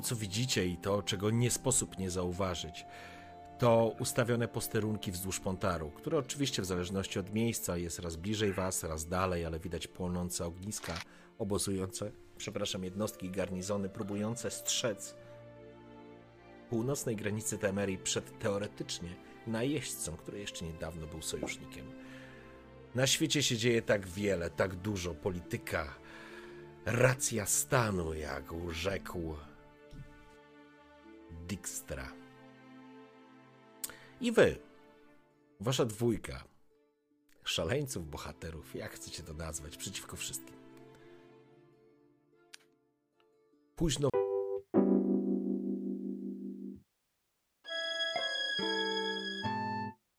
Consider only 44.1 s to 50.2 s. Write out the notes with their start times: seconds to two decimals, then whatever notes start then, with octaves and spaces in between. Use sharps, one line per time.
44.14 G4 B4
44.74 G3 B3 C#4 E4 F#4
47.69 E5 G#6
48.16 C5 C#5 F5
48.59 G3 E4 A4
49.44 G#2 B2 G#3 A5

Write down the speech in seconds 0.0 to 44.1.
co widzicie i to, czego nie sposób nie zauważyć, to ustawione posterunki wzdłuż Pontaru, które oczywiście w zależności od miejsca jest raz bliżej was, raz dalej, ale widać płonące ogniska, obozujące, przepraszam, jednostki garnizony próbujące strzec północnej granicy Temerii przed teoretycznie najeźdźcą, który jeszcze niedawno był sojusznikiem. Na świecie się dzieje tak wiele, tak dużo polityka, racja stanu, jak rzekł Dijkstra. I wy, wasza dwójka, szaleńców, bohaterów, jak chcecie to nazwać, przeciwko wszystkim. Późno